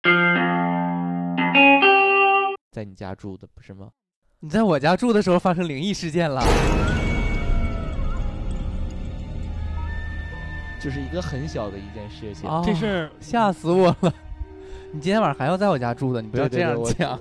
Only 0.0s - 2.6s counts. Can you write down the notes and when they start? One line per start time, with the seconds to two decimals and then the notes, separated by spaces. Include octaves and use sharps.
0.05 F3
0.36 F2
1.38 F2
1.55 C#4
1.82 G4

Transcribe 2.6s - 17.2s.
在你家住的不是吗？你在我家住的时候发生灵异事件了，就是一个很小的一件事情。啊这事儿吓死我了！你今天晚上还要在我家住的，你不要这对对对我样讲。